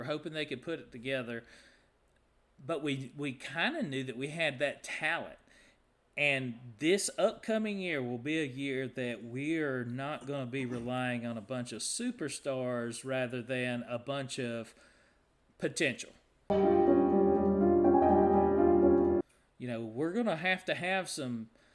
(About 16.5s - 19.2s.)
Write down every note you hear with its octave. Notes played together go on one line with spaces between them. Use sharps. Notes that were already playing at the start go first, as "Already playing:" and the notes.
Already playing: G3 D#5 G5
F4
C#4
G3
G3
F4
C#4 G5
G#5
D#5 G5
G3
G3
F4
C#4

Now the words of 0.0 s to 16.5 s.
were hoping they could put it together. But we, we kind of knew that we had that talent. And this upcoming year will be a year that we're not going to be relying on a bunch of superstars rather than a bunch of potential.